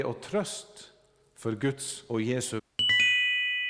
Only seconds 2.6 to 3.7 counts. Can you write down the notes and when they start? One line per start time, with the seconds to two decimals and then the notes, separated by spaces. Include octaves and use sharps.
2.79 F#7
2.89 B6
3.00 D#7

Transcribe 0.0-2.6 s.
och tröst för Guds och Jesu